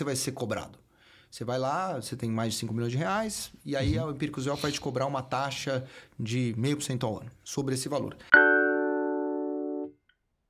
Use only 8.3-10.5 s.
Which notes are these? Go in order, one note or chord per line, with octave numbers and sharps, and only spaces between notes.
D4 F#4 A4 F#6 G6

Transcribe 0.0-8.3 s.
vai ser cobrado? Você vai lá, você tem mais de 5 milhões de reais, e aí a Empiricus Wealth vai te cobrar uma taxa de 0,5% ao ano sobre esse valor.